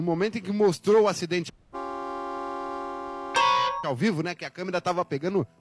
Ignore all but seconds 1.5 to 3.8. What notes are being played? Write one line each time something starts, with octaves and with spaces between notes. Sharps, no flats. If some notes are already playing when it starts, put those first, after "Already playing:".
C#4 F4 G4
C5 C#5 A#5 B5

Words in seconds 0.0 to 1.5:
momento em que mostrou o acidente